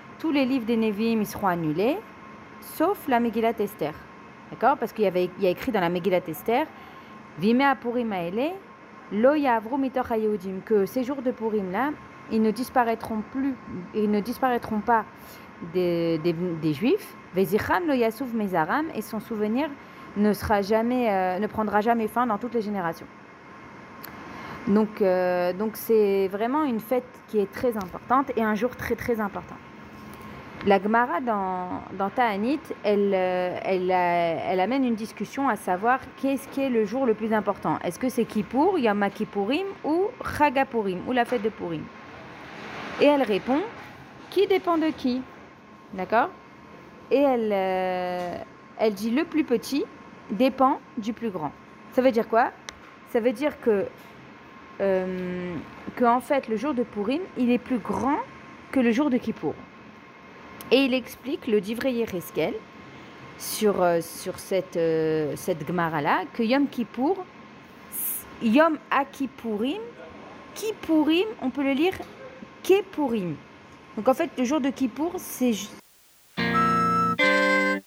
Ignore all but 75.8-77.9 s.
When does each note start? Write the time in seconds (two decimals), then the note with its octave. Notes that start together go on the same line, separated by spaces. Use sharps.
76.38 F2 A#2 A#3
76.54 E6
77.19 G3 D4 C5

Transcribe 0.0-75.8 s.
tous les livres des Nevi'im seront annulés, sauf la Megillat Esther. D'accord? Parce qu'il y, avait, il a écrit dans la Megillat Esther, Vime Purim lo yavru que ces jours de Purim là, ils ne disparaîtront plus, ils ne disparaîtront pas des, Juifs. Vezicham lo yasuf mezaram et son souvenir ne, sera jamais, euh, ne prendra jamais fin dans toutes les générations. Donc, euh, donc c'est vraiment une fête qui est très importante et un jour très très important. La Gemara dans, dans Ta'anit, elle, euh, elle, elle, amène une discussion à savoir qu'est-ce qui est le jour le plus important. Est-ce que c'est Kippour, Yom Kippourim ou Chagapurim ou la fête de Purim? Et elle répond qui dépend de qui? D'accord? Et elle, elle dit le plus petit dépend du plus grand. Ça veut dire quoi? Ça veut dire que, euh, que en fait le jour de Purim, il est plus grand que le jour de Kippour. Et il explique le Divrei Reskel sur, euh, sur cette, euh, cette Gemara-là que Yom Kippour, Yom Akipurim, Kippourim, on peut le lire Kepurim. Donc en fait, le jour de Kippour, c'est